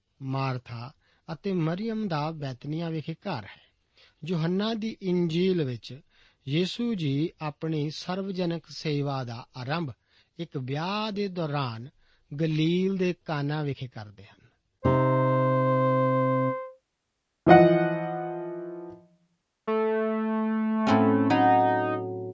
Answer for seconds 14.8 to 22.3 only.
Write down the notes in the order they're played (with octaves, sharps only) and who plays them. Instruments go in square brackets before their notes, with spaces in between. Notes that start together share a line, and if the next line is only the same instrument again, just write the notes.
[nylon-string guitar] C3 D#4 [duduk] C5
[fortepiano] E3 F3 D#5 F#5
[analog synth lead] A3
[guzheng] A2 C4 C#4
[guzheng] F#3 B5 [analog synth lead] D#4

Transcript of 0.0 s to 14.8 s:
ਮਾਰਥਾ ਅਤੇ ਮਰੀਮ ਦਾ ਬੈਤਨੀਆ ਵਿਖੇ ਘਰ ਹੈ। ਯੋਹੰਨਾ ਦੀ ਇੰਜੀਲ ਵਿੱਚ ਯੀਸ਼ੂ ਜੀ ਆਪਣੀ ਸਰਵਜਨਕ ਸੇਵਾ ਦਾ ਆਰੰਭ ਇੱਕ ਵਿਆਹ ਦੇ ਦੌਰਾਨ ਗਲੀਲ ਦੇ ਕਾਨਾ ਵਿਖੇ ਕਰਦੇ ਹਨ।